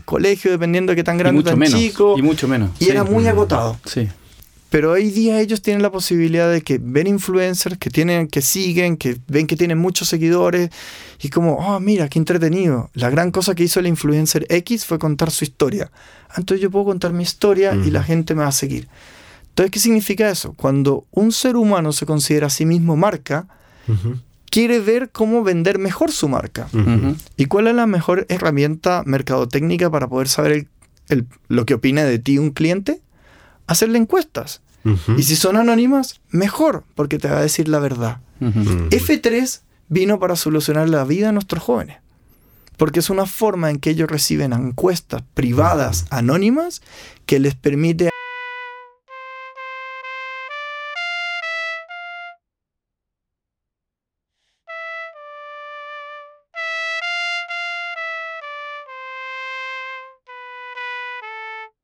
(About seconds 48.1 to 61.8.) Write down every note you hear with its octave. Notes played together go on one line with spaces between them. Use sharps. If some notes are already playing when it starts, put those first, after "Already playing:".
Already playing: B4
C5
C5
C5
D5
F5
E5
F5
E5
D5
E5
F5
F5
E5
D5
C5
B4
B4
A4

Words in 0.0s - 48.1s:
colegio, dependiendo de qué tan grande o tan chico. Y mucho menos. Y era muy agotado. Sí. Pero hoy día ellos tienen la posibilidad de que ven influencers, que tienen, que siguen, que ven que tienen muchos seguidores y como, oh, mira, qué entretenido. La gran cosa que hizo el influencer X fue contar su historia. Entonces yo puedo contar mi historia y la gente me va a seguir. Entonces, ¿qué significa eso? Cuando un ser humano se considera a sí mismo marca, quiere ver cómo vender mejor su marca. ¿Y cuál es la mejor herramienta mercadotécnica para poder saber lo que opina de ti un cliente? Hacerle encuestas. Y si son anónimas, mejor, porque te va a decir la verdad. F3 vino para solucionar la vida de nuestros jóvenes, porque es una forma en que ellos reciben encuestas privadas, anónimas, que les permite